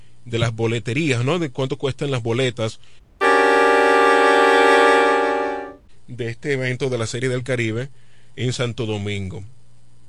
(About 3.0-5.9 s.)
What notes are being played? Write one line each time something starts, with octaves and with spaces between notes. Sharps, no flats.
C#4 D4 F#4 G4 A#4 D5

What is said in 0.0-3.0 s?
de las boleterías, ¿no? De cuánto cuestan las boletas